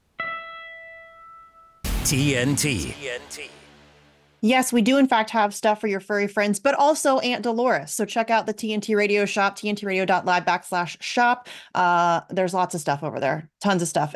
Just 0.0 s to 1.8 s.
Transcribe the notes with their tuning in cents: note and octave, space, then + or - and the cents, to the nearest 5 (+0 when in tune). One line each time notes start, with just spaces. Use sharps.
E5 +5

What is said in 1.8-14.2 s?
TNT. TNT. Yes, we do in fact have stuff for your furry friends, but also Aunt Dolores. So check out the TNT Radio shop, tntradio.live backslash shop. Uh, there's lots of stuff over there, tons of stuff.